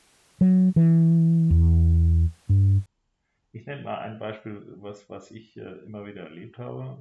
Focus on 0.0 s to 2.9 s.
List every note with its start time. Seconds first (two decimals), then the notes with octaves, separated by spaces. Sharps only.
0.41 F#3
0.76 E3
1.50 E2
2.49 G2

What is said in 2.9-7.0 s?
Ich nenne mal ein Beispiel, was, was ich äh, immer wieder erlebt habe,